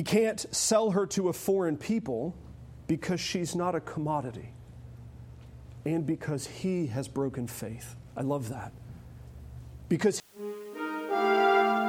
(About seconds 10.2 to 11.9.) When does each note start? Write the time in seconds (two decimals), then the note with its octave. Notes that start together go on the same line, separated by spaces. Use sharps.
10.36 G#3
10.76 D#4 A#4
11.11 A3 E4 G4 F5